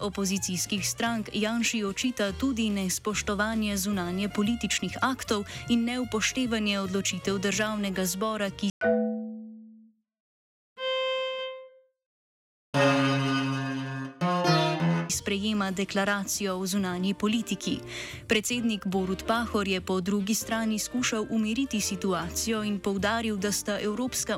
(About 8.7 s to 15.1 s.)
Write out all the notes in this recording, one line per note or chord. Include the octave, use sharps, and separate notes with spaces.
A3 B4 E5 F#6
C5
C3
F3
D#3 F4
E2